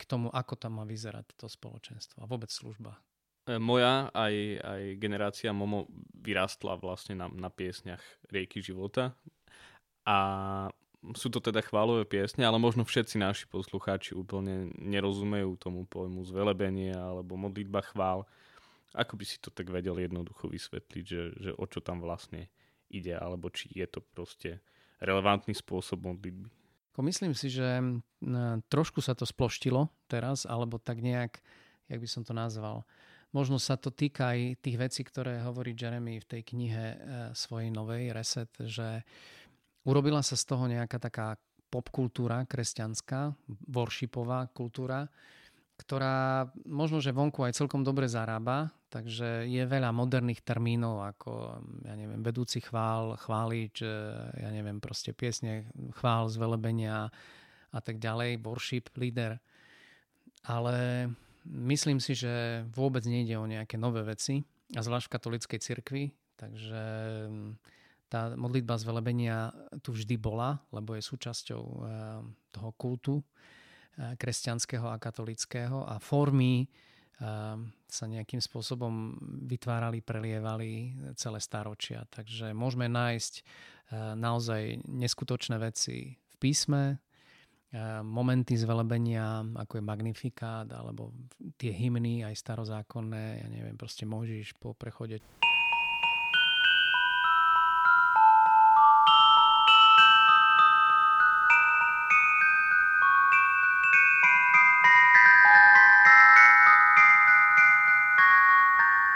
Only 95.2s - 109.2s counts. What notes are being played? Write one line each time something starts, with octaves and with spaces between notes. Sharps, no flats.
A#5 D#7 F7
A#5
A#5 D#7 F7
F#6 F7 G7
G6 E7 F#7
B5
E6
B5
F6
A5
A5
D6
E6 F7 G7
A#5
E6 E7 F#7
G6 E7 F#7
D#6
D#6
D#6
F#6
A#5 D7 E7
A#5
D#6 C#7 D#7
G6
F#6
C#6
F#6 D7 E7
F#6
E7
G6 C#7 D#7
B5 C7 D7
D#6 C7 D7
B5 A#6 C7
G6 A6 B6
G6
G#6
G#5
G6 A6
C6 A6 B6
E6 A#6 C7
F#6 B6 C#7
D#6
D#6 C7 D7
F#6
F#6 C7 D7
F#6
C#6 G#6 A#6
C#6
A#5 G6 A6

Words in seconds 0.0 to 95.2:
tomu, ako tam má vyzerať to spoločenstvo a vôbec služba. E, moja aj, aj generácia Momo vyrástla vlastne na, na piesňach Rieky života a sú to teda chválové piesne, ale možno všetci naši poslucháči úplne nerozumejú tomu pojmu zvelebenie alebo modlitba chvál. Ako by si to tak vedel jednoducho vysvetliť, že, že o čo tam vlastne ide, alebo či je to proste relevantný spôsob modlitby? Myslím si, že trošku sa to sploštilo teraz, alebo tak nejak, jak by som to nazval, Možno sa to týka aj tých vecí, ktoré hovorí Jeremy v tej knihe e, svojej novej Reset, že urobila sa z toho nejaká taká popkultúra kresťanská, worshipová kultúra, ktorá možno, že vonku aj celkom dobre zarába, takže je veľa moderných termínov ako, ja neviem, vedúci chvál, chválič, e, ja neviem, proste piesne chvál, zvelebenia a tak ďalej, worship leader. Ale Myslím si, že vôbec nejde o nejaké nové veci, a zvlášť v katolíckej cirkvi, takže mm, tá modlitba zvelebenia tu vždy bola, lebo je súčasťou eh, toho kultu eh, kresťanského a katolického a formy eh, sa nejakým spôsobom vytvárali, prelievali celé staročia. Takže môžeme nájsť naozaj neskutočné veci v písme, momenty zvelebenia, ako je Magnifikát, alebo tie hymny, aj starozákonné, ja neviem, proste Možiš po prechode